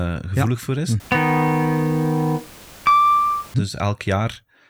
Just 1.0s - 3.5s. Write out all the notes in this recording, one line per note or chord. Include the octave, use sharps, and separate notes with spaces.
D#3 B3
D6